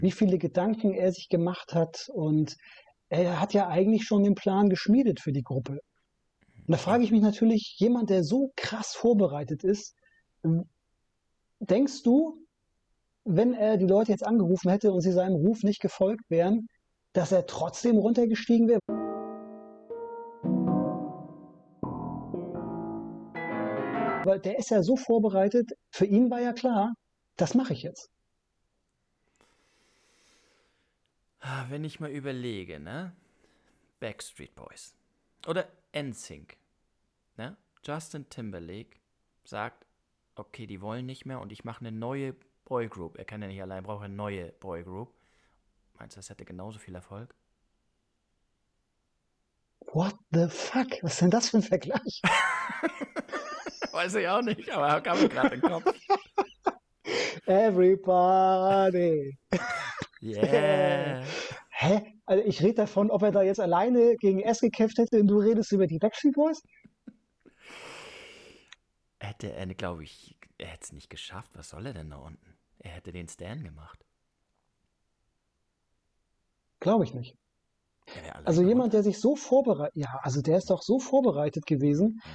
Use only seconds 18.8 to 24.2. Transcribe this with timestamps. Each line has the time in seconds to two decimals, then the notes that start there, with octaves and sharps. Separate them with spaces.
18.89 A3 E4 G4 D#5
19.90 A#4
20.43 D#3 F#3 B3 E4
20.67 D3 E3 F#3 D#4 F#4 C5
21.82 E1
22.34 F3
22.54 A1
23.35 E3 A#3 G#5 B6
23.48 A2 G#3 C4 E4
23.77 C#3 F4 G4 A#6
23.93 E2 A3 A#3 A#4 E5 F5
24.06 G#1 G4 E6 B6